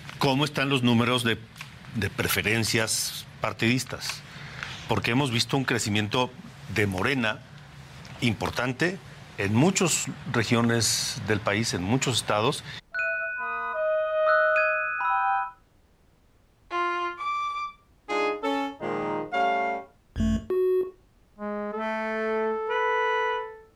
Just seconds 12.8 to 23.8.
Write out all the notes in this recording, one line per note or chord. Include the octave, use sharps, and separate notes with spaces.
E5 F#6 D#7
A#3 B5 D#6
D#5
D#6 E6 F#6
G#6 D#7
G5 B5 E6
F4
D6
G#3 D4 D#4 F4 G#4
C#4 A4
A#2 D#3 F3 G#3 D#4
G3 A3 C#4 F5
G#1 F#2 A3
F#4
G#3
A3 A4
B4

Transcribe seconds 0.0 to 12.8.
¿cómo están los números de, de preferencias partidistas? Porque hemos visto un crecimiento de Morena importante en muchas regiones del país, en muchos estados,